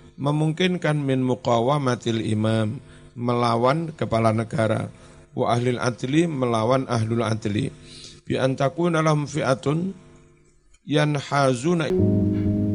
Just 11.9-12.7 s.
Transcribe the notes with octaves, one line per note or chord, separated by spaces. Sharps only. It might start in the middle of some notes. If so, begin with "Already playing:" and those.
Already playing: F#3
G#2
G#2
G#2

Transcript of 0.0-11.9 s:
memungkinkan min muqawamatil imam melawan kepala negara. Wa ahlil adli melawan ahlul adli. Bi antakuna lahum fi'atun yanhazuna